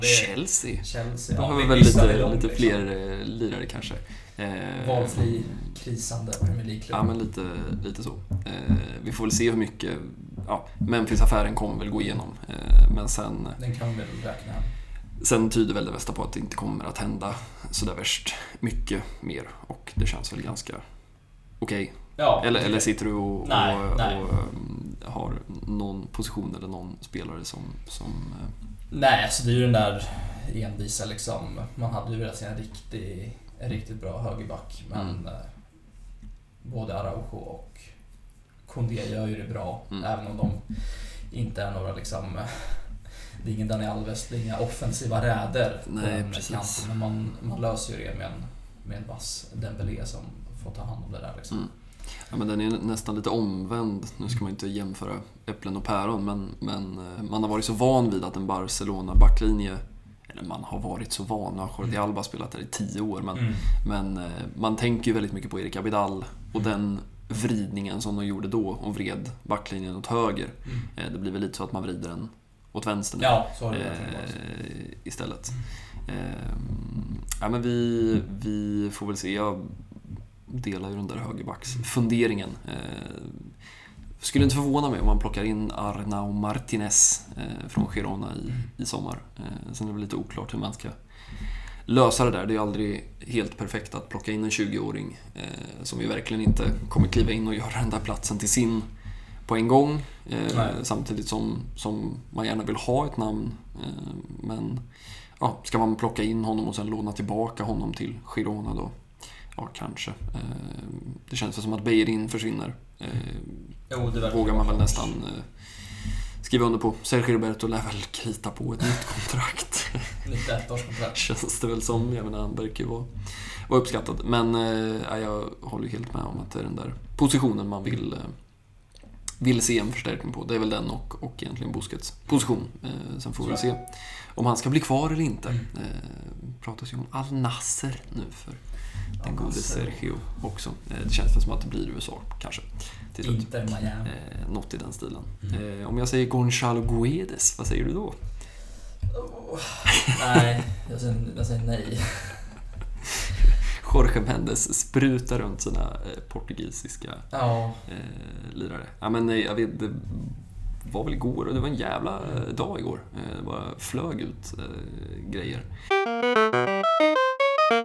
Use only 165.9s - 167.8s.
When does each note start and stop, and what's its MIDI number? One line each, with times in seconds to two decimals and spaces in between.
165.91 166.02 67
166.06 166.21 58
166.22 166.33 59
166.36 166.47 57
166.53 166.62 47
166.67 166.82 55
166.84 166.98 76
167.00 167.11 63
167.16 167.32 72
167.40 167.58 73
167.58 167.69 75
167.70 167.79 58